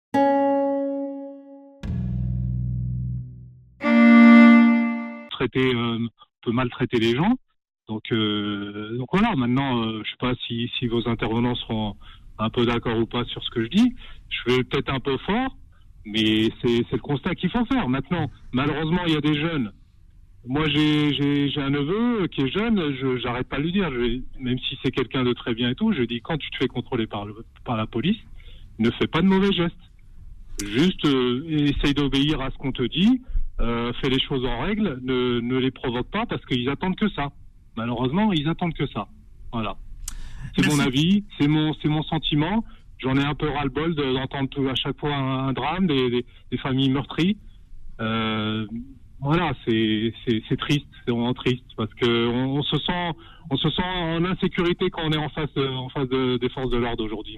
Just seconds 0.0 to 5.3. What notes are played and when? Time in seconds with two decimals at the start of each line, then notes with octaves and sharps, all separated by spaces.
0.14 C#4
1.83 B1 E2
3.82 A#3 D4